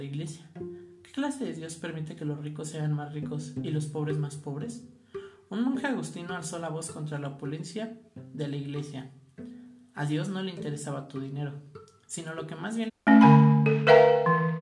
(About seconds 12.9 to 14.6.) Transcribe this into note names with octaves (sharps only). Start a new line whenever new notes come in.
A3 C#4
D3 G#5 B5
A4
A#4 B4 E5 F5 G5 A#5
E3